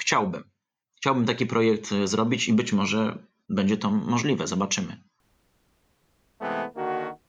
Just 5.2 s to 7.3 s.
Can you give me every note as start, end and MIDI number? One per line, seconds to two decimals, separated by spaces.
6.41 6.64 48
6.41 6.64 52
6.41 6.64 56
6.41 6.64 57
6.41 6.64 59
6.76 7.09 50
6.76 7.09 51
6.76 7.09 58
6.76 7.09 66